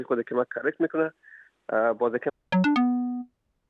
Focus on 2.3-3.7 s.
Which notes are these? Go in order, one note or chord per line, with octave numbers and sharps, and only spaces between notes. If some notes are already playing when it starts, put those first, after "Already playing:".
F#3
D4
B3